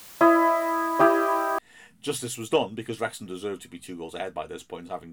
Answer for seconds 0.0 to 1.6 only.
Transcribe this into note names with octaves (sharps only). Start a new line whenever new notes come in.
E4 D#5
E4 G4 D#5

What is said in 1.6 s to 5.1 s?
Justice was done because Wrexham deserved to be two goals ahead by this point, having